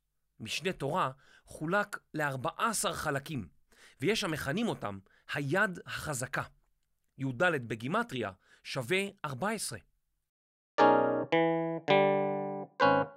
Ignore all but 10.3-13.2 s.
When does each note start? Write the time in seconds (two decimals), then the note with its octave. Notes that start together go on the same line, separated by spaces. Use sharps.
10.78 B1 C#4 D#4 G#4 A#4 D5
11.32 E3
11.88 D3 G3
12.80 G#1 C#4 B4 C5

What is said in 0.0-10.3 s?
משנה תורה חולק ל-14 חלקים, ויש המכנים אותם היד החזקה. י"ד בגימטריה שווה 14.